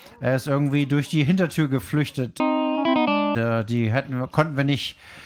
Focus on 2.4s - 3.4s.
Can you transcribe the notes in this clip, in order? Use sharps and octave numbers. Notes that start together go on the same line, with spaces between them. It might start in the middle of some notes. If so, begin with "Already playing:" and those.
Already playing: C4 D#4
C#4
C4 E4
B3 D#4
G#3 D4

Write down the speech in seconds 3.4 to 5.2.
Äh, die hätten, konnten wir nicht